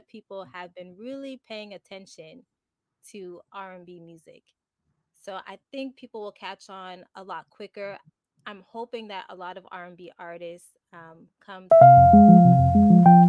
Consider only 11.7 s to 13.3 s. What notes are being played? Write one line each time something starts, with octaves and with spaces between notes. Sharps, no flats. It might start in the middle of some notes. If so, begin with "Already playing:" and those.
E5
C3 F5
F2
G#3
F3
C3
F2
G#3
F3
F3 G5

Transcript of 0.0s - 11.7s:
of people have been really paying attention to R&B music. So I think people will catch on a lot quicker. I'm hoping that a lot of R&B artists um, come